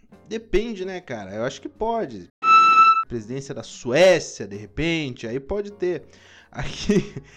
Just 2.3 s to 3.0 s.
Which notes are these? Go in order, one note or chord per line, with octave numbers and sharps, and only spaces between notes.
E6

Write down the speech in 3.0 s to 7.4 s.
Presidência da Suécia, de repente, aí pode ter. Aqui,